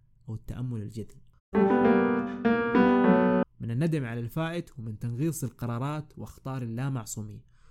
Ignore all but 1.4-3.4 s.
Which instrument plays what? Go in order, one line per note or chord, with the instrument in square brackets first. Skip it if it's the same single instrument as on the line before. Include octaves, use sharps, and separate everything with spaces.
[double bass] G3 [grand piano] A3
[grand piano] B3
A#3
A#3
[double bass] G3 [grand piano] B3
[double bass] F#3 [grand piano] A3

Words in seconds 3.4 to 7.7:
من الندم على الفائت ومن تنغيص القرارات وأخطار اللامعصومية.